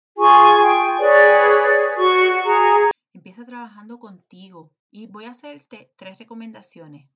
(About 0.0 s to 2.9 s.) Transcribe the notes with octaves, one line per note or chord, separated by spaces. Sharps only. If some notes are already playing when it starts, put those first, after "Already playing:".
F4 G#4 G#5 C#6
G5
G#4 B4 C#5 D5
F#4 C#6
G#4 A#5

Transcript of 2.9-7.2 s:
Empieza trabajando contigo y voy a hacerte tres recomendaciones